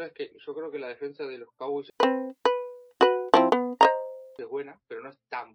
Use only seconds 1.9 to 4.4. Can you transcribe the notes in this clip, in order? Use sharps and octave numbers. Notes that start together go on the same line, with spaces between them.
C4 B4
B4
F#4 B4
F3 C4 E4
B3
C5 D#5 A#5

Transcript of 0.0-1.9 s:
es que yo creo que la defensa de los Cowboys